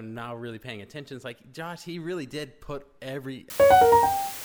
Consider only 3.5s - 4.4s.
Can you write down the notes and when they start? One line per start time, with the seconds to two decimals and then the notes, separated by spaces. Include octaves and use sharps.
3.60 C#5
3.70 F#5
3.81 A#4
3.92 A#5
4.03 G5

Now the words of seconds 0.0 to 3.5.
and now really paying attention, it's like Joss, he really did put every.